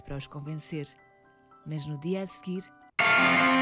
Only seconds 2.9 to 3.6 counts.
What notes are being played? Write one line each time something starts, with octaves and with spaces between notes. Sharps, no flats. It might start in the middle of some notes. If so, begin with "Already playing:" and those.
A3 F5
C4
C4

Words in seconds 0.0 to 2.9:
para os convencer, mas no dia a seguir